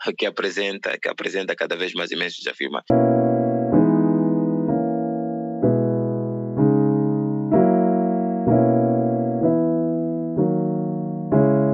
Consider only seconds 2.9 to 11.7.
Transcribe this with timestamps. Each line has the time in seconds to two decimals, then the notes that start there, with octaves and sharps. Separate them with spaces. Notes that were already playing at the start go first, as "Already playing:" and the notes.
Already playing: B2 A#3 C#4 E4
3.72 E3 G#3 B3 D#4
4.67 E3 A#3 C#4
5.62 B2 G#3 B3 E4
6.57 C#3 G#3 D#4
7.51 F#3 A#3 E4
8.46 B2 A#3 C#4 E4
9.41 E3 B3 E4
10.36 D#3 F#3 A#3
11.31 C#3 G#3 C#4 E4